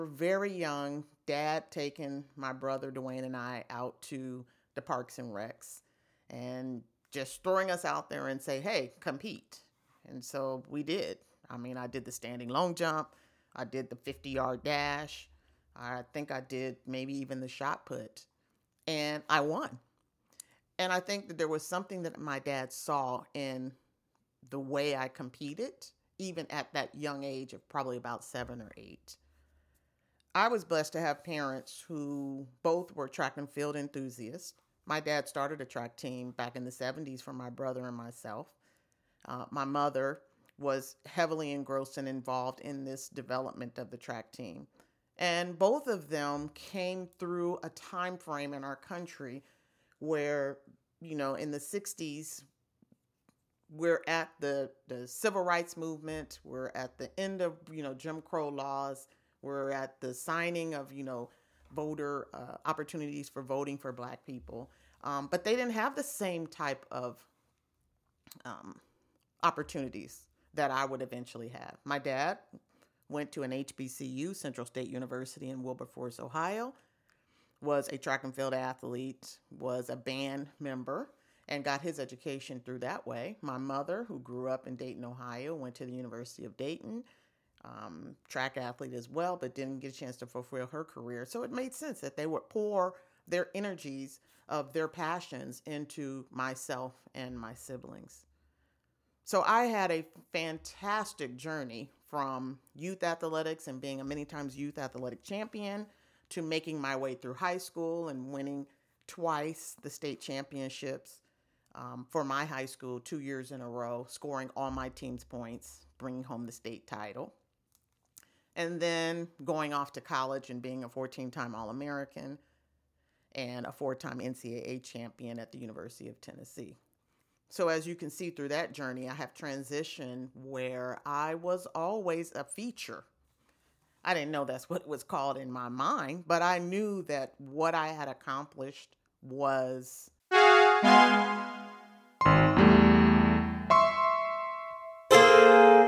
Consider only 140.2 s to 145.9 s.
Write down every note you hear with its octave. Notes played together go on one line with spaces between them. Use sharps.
F#4 G#4 F5
G#3 B3 F5 G#5 C6
G#1 C6
E2 G3 A3
E5 C6 C#6 E6
A#3 G#4 A4 C5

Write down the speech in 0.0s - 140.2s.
very young, dad taking my brother Dwayne and I out to the parks and recs and just throwing us out there and say, hey, compete. And so we did. I mean, I did the standing long jump, I did the 50 yard dash, I think I did maybe even the shot put, and I won. And I think that there was something that my dad saw in the way I competed, even at that young age of probably about seven or eight. I was blessed to have parents who both were track and field enthusiasts. My dad started a track team back in the 70s for my brother and myself. Uh, my mother was heavily engrossed and involved in this development of the track team. And both of them came through a time frame in our country where, you know, in the 60s, we're at the, the civil rights movement, we're at the end of, you know, Jim Crow laws, we're at the signing of, you know, voter uh, opportunities for voting for black people. Um, but they didn't have the same type of um, opportunities that I would eventually have. My dad went to an HBCU, Central State University in Wilberforce, Ohio, was a track and field athlete, was a band member, and got his education through that way. My mother, who grew up in Dayton, Ohio, went to the University of Dayton, um, track athlete as well, but didn't get a chance to fulfill her career. So it made sense that they would pour their energies of their passions into myself and my siblings. So I had a fantastic journey from youth athletics and being a many times youth athletic champion to making my way through high school and winning twice the state championships um, for my high school two years in a row, scoring all my team's points, bringing home the state title. And then going off to college and being a 14 time All American and a four time NCAA champion at the University of Tennessee. So, as you can see through that journey, I have transitioned where I was always a feature. I didn't know that's what it was called in my mind, but I knew that what I had accomplished was